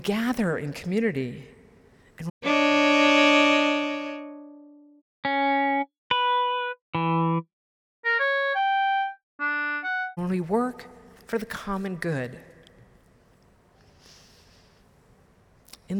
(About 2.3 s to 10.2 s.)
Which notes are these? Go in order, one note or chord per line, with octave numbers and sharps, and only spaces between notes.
D4 C#5 D#5
C#4
B4
E3
A#4
C#5
G5
D4
F#5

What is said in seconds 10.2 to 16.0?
when we work for the common good. In